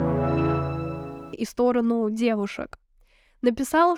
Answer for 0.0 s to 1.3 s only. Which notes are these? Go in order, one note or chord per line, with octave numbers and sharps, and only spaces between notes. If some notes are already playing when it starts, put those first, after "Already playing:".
Already playing: E2 C#3 E3
E6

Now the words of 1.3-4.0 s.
и сторону девушек. Написал,